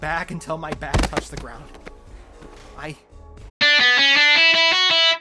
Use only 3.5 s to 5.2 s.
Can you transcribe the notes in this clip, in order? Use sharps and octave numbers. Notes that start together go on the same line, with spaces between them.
D4
B3
C#4
D4
E4
E4
F#4
E4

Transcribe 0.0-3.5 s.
back until my back touched the ground. I